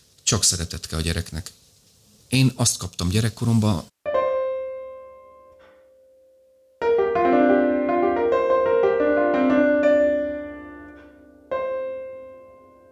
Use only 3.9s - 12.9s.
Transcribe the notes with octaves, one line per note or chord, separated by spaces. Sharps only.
D5
C5
A#4
G4
F4
C4
D4
G4
F4
G4
A#4
C5
C5
A#4
G4
D4
F4
C4
D4
D5
C5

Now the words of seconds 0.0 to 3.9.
csak szeretet kell a gyereknek. Én azt kaptam gyerekkoromban,